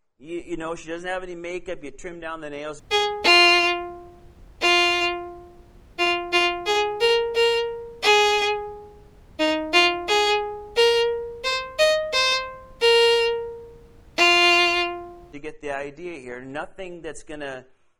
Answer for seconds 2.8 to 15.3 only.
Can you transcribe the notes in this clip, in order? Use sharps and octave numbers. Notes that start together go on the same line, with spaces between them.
G#4
F4
F4
F4
F4
G#4
A#4
A#4
G#4
D#4
F4
G#4
A#4
C5
D#5
C5
A#4
F4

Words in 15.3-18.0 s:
You get the idea here. Nothing that's going to